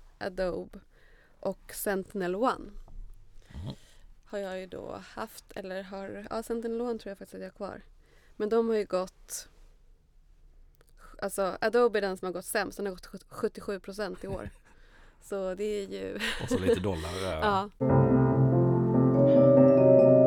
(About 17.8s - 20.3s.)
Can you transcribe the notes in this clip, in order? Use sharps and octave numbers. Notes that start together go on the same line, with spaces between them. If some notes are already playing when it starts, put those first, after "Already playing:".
Already playing: C3 A3 C5
C2
C3
C2
F3
A3
C3
D#3 C#5
C#5
C3 D5
C3 E5
E5
F#3 D#5
C3 D#5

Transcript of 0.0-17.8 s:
Adobe och Sentinel One Mhm. Har jag ju då haft, eller har, ja Sentinel One tror jag faktiskt att jag har kvar. Men de har ju gått Alltså Adobe är den som har gått sämst. Den har gått 77 procent i år. Så det är ju, Och så lite dollar eh, ja.